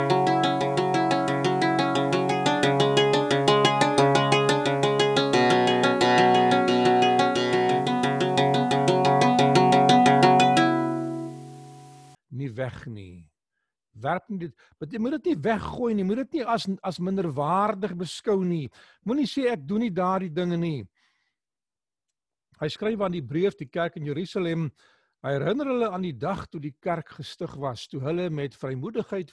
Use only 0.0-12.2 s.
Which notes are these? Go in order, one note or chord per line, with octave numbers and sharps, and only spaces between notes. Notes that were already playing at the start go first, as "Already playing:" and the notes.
Already playing: C#3 C#4 E4
F#3
E4
C#4
C#3
F#3
E4
C#4
C#3
F#3
E4
C#4
C#3
F#3
G#4
D4
C#3
G#3
G#4
D4
C#3
G#3
G#4
D4
C#3
G#3
G#4
D4
C#3
G#3
G#4
C#4
B2
F#3
G#4
C#4
B2
F#3
G#4
C#4
B2
F#3
G#4
C#4
B2
F#3
C#3
B3
C#3
F#3
C#3
B3
C#3
F#3
C#3
B3
C#3
F#3
C#3
B3
C#3
F#3
B4
E4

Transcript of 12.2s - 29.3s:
nie weg nie. Werp nie dit, maar jy moet dit nie weggooi nie, moet dit nie as as minderwaardig beskou nie. Moenie sê ek doen nie daardie dinge nie. Hy skryf aan die Hebreërs, die kerk in Jerusalem, Hy herinner hulle aan die dag toe die kerk gestig was, toe hulle met vrymoedigheid